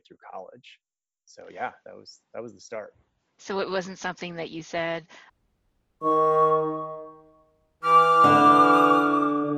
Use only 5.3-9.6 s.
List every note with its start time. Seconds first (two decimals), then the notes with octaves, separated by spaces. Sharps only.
6.03 D#3 C#6
7.83 E3 D6 F6
8.24 D3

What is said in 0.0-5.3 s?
through college. So yeah, that was that was the start. So it wasn't something that you said,